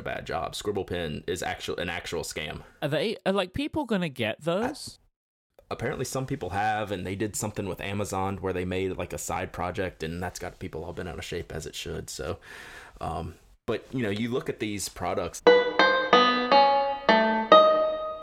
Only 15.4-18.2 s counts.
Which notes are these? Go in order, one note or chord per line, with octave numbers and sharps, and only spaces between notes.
B4
C5
B3
C#4
A3
D#5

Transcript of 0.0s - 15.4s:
bad job. Scribble Pen is actual an actual scam. Are they are like people gonna get those? Apparently, some people have, and they did something with Amazon where they made like a side project, and that's got people all bent out of shape as it should. So, um, but you know, you look at these products